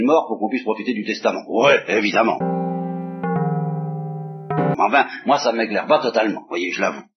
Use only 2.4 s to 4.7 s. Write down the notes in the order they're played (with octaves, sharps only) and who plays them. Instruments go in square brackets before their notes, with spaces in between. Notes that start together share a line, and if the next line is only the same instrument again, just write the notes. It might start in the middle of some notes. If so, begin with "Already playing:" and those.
Already playing: [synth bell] F3 [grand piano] G3 C4 G4
[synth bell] F3
D#3
D#3
[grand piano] D3 G3 C4 [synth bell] F3